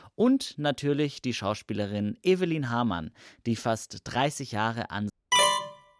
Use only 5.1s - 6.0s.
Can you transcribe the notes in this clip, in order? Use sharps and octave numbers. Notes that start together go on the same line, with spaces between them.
D5 B5 C6 D6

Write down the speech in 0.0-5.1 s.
und natürlich die Schauspielerin Evelyn Hamann, die fast 30 Jahre an